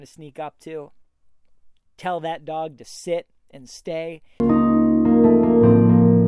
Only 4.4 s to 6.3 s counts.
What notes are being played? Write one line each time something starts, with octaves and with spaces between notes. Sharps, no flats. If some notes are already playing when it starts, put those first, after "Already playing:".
Already playing: C#2 A#3 C#4 F4
D#4
A#3
A3
A#3
A1 A2 F3 C4
A#3